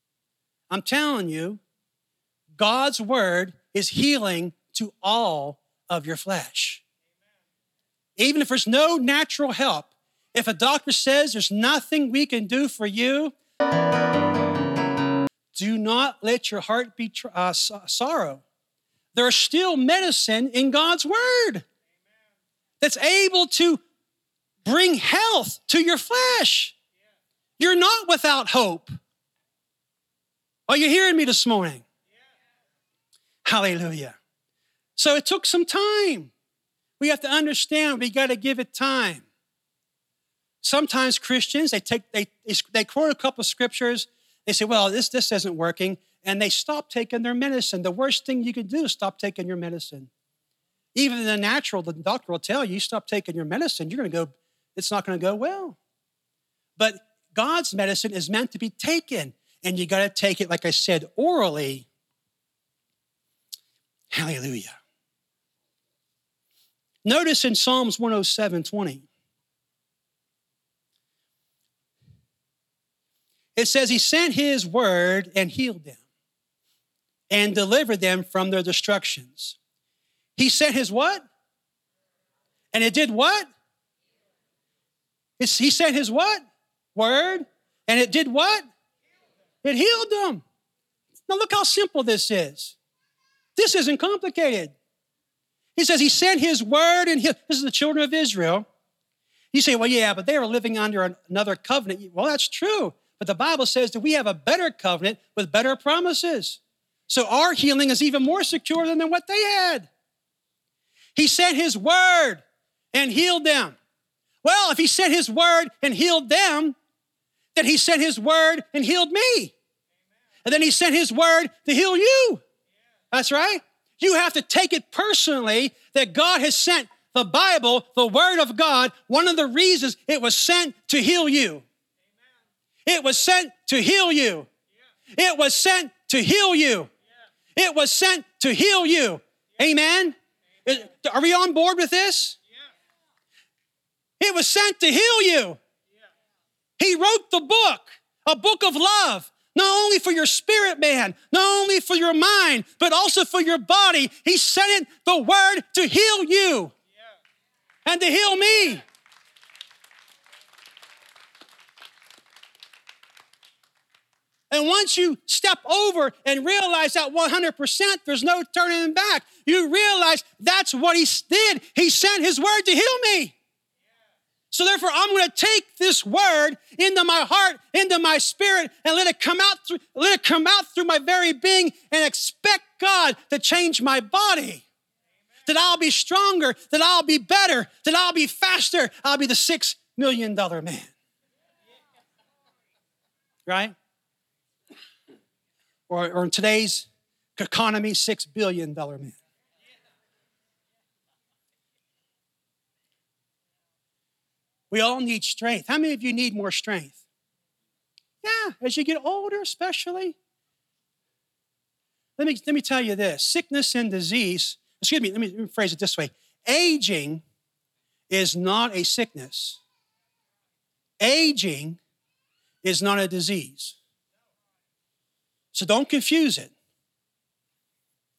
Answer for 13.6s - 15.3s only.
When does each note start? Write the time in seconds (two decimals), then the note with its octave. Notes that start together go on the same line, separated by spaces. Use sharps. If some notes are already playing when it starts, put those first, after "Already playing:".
Already playing: B3 C#4 F#4 A#4 D5
13.72 E3
13.92 B3 E4 A#4
14.13 G2
14.34 E3 A#3
14.55 C#3
14.76 F#3 A#3 E4
14.97 C#3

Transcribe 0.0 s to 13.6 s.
I'm telling you, God's word is healing to all of your flesh. Even if there's no natural help, if a doctor says there's nothing we can do for you,